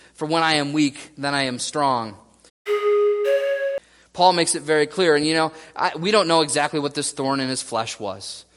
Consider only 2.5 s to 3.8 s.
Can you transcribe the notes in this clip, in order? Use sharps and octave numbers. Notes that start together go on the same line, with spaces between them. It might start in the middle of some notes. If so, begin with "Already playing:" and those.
G#4
C#5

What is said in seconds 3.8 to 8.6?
Paul makes it very clear. And you know, I, we don't know exactly what this thorn in his flesh was.